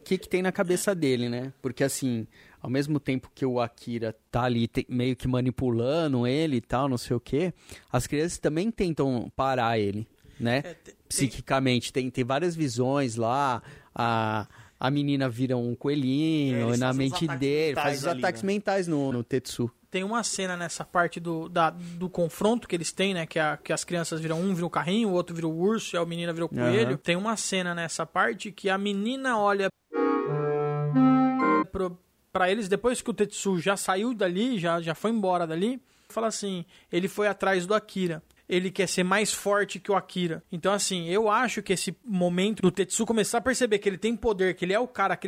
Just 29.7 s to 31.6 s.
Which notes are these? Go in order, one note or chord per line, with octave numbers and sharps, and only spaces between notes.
B3 C#4 D#4 F#4 G#4 A#4
D3
C4
C2 F#3 A3 D#4 A#4 C6